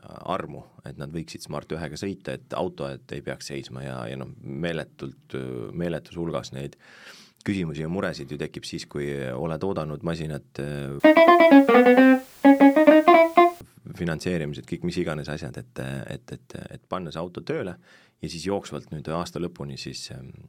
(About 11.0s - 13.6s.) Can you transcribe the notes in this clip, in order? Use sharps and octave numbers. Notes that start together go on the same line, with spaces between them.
D#4
E4
F4
E4
C#4
A#3
B3
B3
C4
C#4
C#4
D#4
D4
D#4
F4
E4
F4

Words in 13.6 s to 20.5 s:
finantseerimised, kõik mis iganes asjad, et, et, et, et panna see auto tööle ja siis jooksvalt nüüd aasta lõpuni siis ähm,